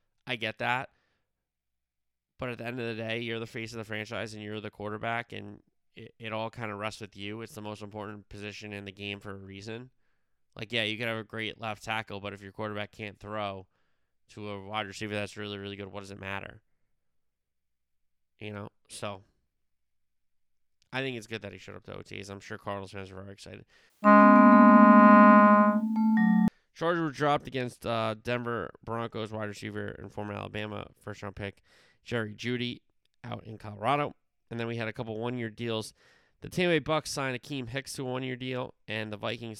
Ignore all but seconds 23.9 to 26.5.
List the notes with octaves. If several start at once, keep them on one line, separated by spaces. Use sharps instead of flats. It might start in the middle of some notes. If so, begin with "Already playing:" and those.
G#3 C#4
B3
A#3
A3
A3
A3
F#3